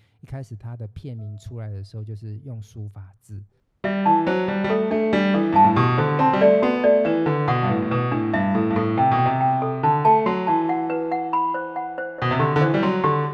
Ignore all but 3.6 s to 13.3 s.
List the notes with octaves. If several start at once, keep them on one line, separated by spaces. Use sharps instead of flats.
G3 E5
E3 A5
F#3 C5
G3 C5
G3
A3 A4
A3 D4
G3 D4
E3 A4
G2 A5
A2
B2 G4
D3 C5
C4 A5
G3
A3 D5
B3 F#4
A3 D5
E3 B4
D3 B4
B2 F#5
G2
A2 B4
A2
B2 B4
A2 D4
G2 E5
A2 A4
G2
A2 A4
C3 G5
B2
G5
C3
G5
A4
D3 A5
A3 A5
F#3 F#4
E3 A5
F#5
B4
F#5
B5
C5
F#5
C5
B2 C5
C3
D3 G4
D3
E3 C5
G3
F#3 C6
D3 G4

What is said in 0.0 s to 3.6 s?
一开始它的片名出来的时候就是用书法字，